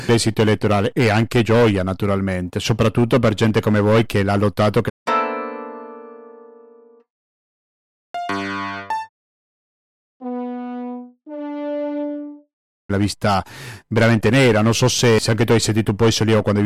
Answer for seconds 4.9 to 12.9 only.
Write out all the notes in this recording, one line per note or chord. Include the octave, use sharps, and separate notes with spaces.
A#3 B3 D4 A4 C5 E5
F5
G2
A5
B3
D4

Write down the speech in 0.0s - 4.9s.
l'esito elettorale e anche gioia naturalmente, soprattutto per gente come voi che l'ha lottato, che